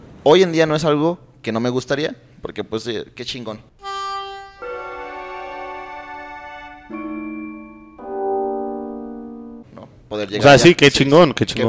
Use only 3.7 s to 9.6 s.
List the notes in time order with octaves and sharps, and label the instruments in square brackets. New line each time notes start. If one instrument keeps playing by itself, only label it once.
[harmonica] G4
[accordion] D4 F#5 A5 [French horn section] F#4 [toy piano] B4 [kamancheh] C#5 G5
[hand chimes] A3 D#4 E4 D5 C#6 D7
[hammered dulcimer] A#3 B3 D4 G4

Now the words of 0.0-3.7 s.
Hoy en día no es algo que no me gustaría, porque pues eh, qué chingón,